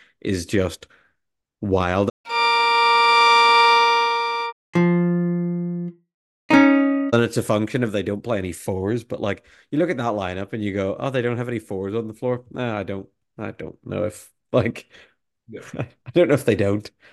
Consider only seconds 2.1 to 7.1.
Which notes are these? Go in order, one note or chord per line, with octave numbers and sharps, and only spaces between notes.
A#4 D6
F3
C#4 D#4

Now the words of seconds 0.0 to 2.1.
is just wild.